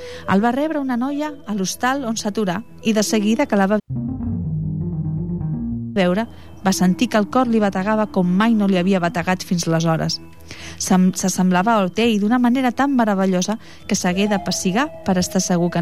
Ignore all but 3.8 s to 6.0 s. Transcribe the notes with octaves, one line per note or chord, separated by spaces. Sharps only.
C3
A#3
G1 C4
A#3
G2
F3
G1 D#3
G2
G1 F3
D#3
G2
D#3
G1 F3
F3
G2
D#3
A#1 A#3
A#2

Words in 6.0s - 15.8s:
veure va sentir que el cor li bategava com mai no li havia bategat fins aleshores. S'assemblava al Otei d'una manera tan meravellosa que s'hagué de pessigar per estar segur que